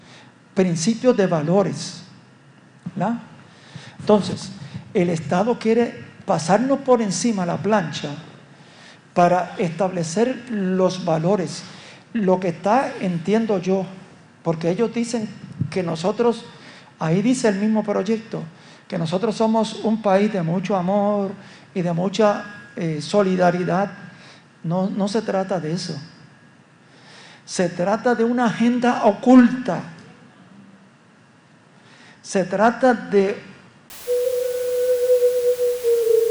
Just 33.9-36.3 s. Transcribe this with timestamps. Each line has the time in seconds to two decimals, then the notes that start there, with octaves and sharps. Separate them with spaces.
34.07 B4
34.25 C5
34.32 B4
35.84 A#4
36.03 A4